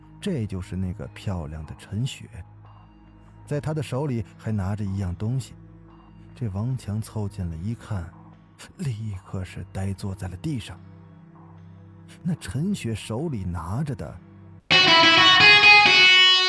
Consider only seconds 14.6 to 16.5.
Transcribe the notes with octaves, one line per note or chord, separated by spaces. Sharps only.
F#4
E4
E4
F#4
G#4
G#4
F#4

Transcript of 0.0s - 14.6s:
这就是那个漂亮的陈雪，在她的手里还拿着一样东西。这王强凑近了一看，立刻是呆坐在了地上。那陈雪手里拿着的，